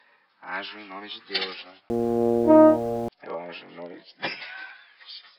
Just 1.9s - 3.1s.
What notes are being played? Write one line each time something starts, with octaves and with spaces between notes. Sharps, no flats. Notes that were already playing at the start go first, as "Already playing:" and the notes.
Already playing: A#2
D#4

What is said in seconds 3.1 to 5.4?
Eu ajo em nome de Deus.